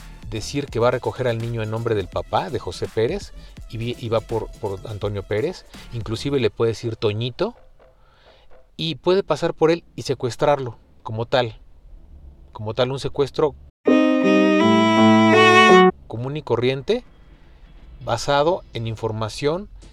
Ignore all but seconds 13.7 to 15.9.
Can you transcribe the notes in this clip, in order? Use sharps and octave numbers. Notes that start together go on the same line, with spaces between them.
C4 D#4
G3 D#4
A2 E4
A2
A3 F#4
F#3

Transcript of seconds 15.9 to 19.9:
común y corriente basado en información